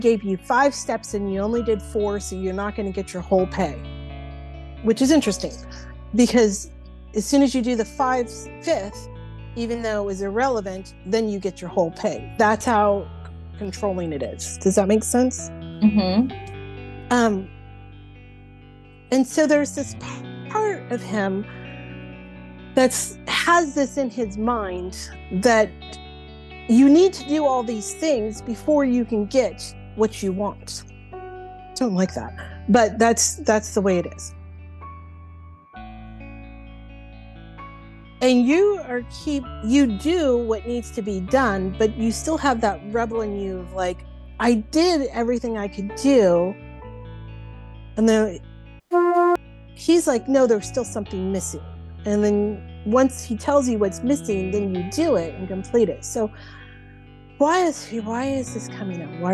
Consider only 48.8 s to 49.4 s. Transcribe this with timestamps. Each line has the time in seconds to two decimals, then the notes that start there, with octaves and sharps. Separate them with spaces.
48.91 F4
49.14 F4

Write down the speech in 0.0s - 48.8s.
gave you five steps and you only did four so you're not going to get your whole pay. Which is interesting because as soon as you do the five fifth even though it was irrelevant then you get your whole pay. That's how controlling it is. Does that make sense? Mm-hmm. um and so there's this part of him that's has this in his mind that you need to do all these things before you can get what you want. Don't like that. But that's that's the way it is. And you are keep you do what needs to be done but you still have that rebel in you of like i did everything i could do. And then